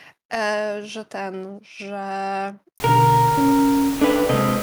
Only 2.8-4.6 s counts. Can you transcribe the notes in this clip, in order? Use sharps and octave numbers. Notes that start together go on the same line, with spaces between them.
B2 D3 A#4
C#4
D4 A4 B4
C3 G#3 C4 D#5